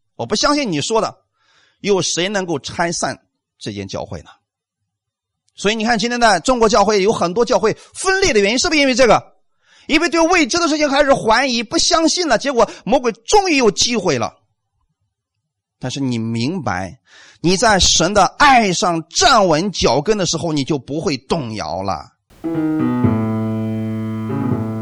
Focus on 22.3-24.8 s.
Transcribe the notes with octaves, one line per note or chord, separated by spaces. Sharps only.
E3
D#3
B2
A2
C#3
B2
A2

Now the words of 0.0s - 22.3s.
我不相信你说的，有谁能够拆散？这间教会呢？所以你看，今天的中国教会有很多教会分裂的原因，是不是因为这个？因为对未知的事情开始怀疑、不相信了，结果魔鬼终于有机会了。但是你明白，你在神的爱上站稳脚跟的时候，你就不会动摇了。